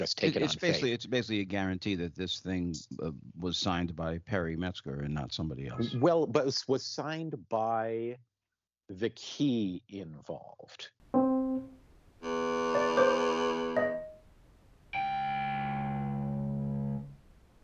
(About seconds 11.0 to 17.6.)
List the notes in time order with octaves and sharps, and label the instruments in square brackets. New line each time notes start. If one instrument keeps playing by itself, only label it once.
[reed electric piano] C4
[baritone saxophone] E2
[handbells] D5
C5 D6
D#5
[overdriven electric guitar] C#2 G5